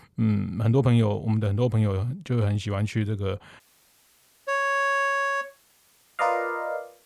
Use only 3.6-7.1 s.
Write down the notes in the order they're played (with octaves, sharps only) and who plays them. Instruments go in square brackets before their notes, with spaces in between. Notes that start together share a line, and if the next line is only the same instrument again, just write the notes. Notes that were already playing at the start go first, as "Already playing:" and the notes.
[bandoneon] C#5
[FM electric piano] F4 A#4 B4 D5 D#5 F5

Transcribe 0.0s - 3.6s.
嗯很多朋友，我们的很多朋友就很喜欢去这个。